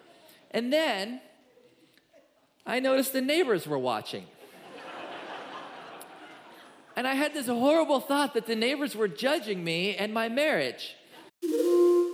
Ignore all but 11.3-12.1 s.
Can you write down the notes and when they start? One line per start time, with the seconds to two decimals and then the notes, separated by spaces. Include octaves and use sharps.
11.43 F4
11.48 D#4
11.53 A#4
11.58 B4
11.63 F4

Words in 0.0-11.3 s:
And then I noticed the neighbors were watching. and I had this horrible thought that the neighbors were judging me and my marriage